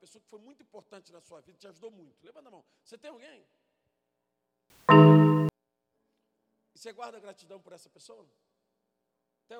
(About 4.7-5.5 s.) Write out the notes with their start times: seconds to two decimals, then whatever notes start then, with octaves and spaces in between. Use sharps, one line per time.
4.89 D#3 G#3 D#4 G#4